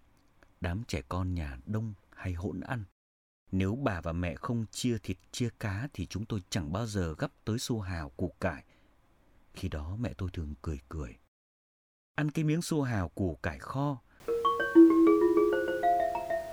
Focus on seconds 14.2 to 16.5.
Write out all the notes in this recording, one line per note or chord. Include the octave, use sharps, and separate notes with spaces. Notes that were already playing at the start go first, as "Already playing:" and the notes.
A#4
C#6
C#5
E4
G4
G#4
F4
G#4
C5
C5
F5
E5
A#5
E5